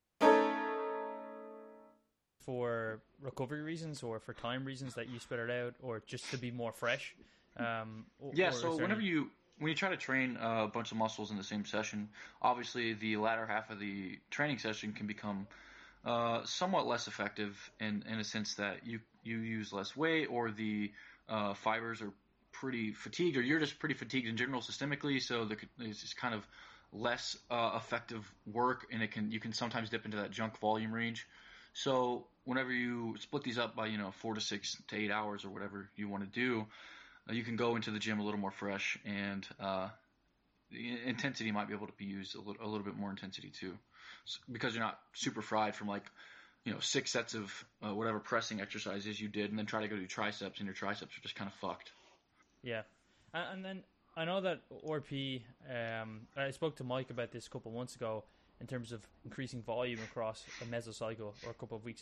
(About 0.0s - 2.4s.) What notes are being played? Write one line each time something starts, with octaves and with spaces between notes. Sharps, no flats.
A3 C#4 D#4 A4 A#4 C#5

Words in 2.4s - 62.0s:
for recovery reasons or for time reasons that you spread it out, or just to be more fresh? Um, or, yeah. so whenever any... you when you try to train a bunch of muscles in the same session, obviously the latter half of the training session can become uh, somewhat less effective in, in a sense that you, you use less weight or the uh, fibers are pretty fatigued or you're just pretty fatigued in general systemically. So the, it's just kind of less uh, effective work and it can you can sometimes dip into that junk volume range. So whenever you split these up by you know four to six to eight hours or whatever you want to do, uh, you can go into the gym a little more fresh and uh, the intensity might be able to be used a little, a little bit more intensity too, so, because you're not super fried from like you know six sets of uh, whatever pressing exercises you did, and then try to go do triceps, and your triceps are just kind of fucked. Yeah, and, and then I know that RP. Um, I spoke to Mike about this a couple months ago in terms of increasing volume across a mesocycle or a couple of weeks